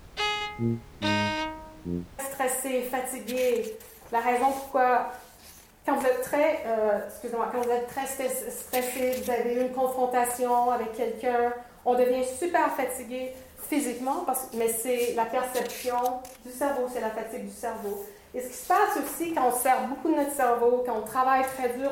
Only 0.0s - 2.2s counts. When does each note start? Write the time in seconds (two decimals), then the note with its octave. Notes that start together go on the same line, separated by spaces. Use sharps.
0.17 G#4
0.59 A#2
1.01 G#2 D#4
1.85 F2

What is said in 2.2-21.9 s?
stressé, fatigué, la raison pourquoi quand vous êtes très, excusez-moi, quand vous êtes très stressé, vous avez une confrontation avec quelqu'un, on devient super fatigué physiquement, parce, mais c'est la perception du cerveau, c'est la fatigue du cerveau. Et ce qui se passe aussi quand on sert beaucoup de notre cerveau, quand on travaille très dur,